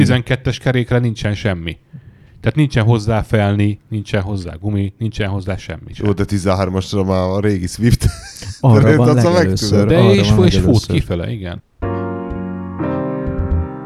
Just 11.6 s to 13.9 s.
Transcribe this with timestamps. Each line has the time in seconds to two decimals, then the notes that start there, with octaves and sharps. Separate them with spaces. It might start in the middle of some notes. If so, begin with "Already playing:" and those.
11.82 G2 F#3 A#3 C#4 F4
12.30 F#2
12.79 C3 D#3 G3 C4
13.26 F2
13.38 F2
13.51 E2